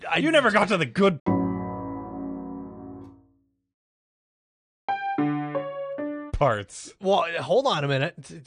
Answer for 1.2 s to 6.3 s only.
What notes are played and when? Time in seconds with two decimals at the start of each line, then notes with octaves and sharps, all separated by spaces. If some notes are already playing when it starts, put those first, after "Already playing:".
1.26 A1 F#2 F#3 B5
4.88 G5
5.18 D3
5.55 C#5
5.98 D4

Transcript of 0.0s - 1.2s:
I you never got to the good